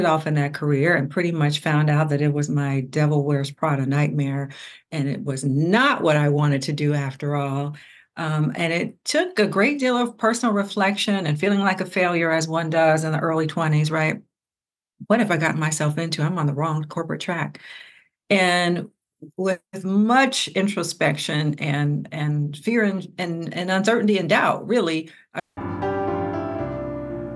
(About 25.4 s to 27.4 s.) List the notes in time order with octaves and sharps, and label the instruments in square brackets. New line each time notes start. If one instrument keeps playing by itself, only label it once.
[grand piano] A1 G2 F3
G3 G4
A1 G2 F3 F4
E4
E4
C2 A#2 F3 D4
A#2 F3